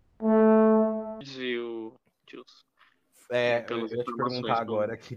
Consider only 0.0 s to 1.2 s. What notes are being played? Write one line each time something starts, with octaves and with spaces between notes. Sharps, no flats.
A3